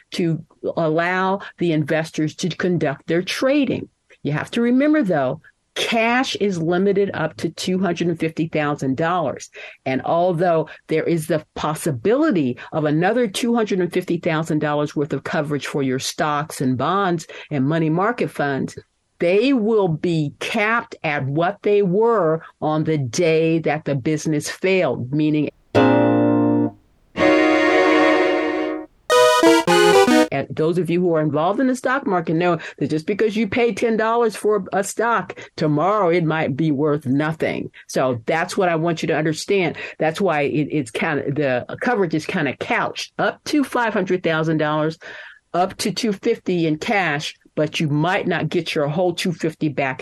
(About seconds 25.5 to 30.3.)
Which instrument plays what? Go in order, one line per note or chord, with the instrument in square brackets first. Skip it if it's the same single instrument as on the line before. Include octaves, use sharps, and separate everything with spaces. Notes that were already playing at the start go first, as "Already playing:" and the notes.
[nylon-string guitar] A#2 A#3 C4 D4 G#4 F5
[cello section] D#4 F4 F#4 A#4 C#5
[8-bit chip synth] B4 D#5
E4 A#4
F3 G#4 F#6
G4 B4
B3 D#4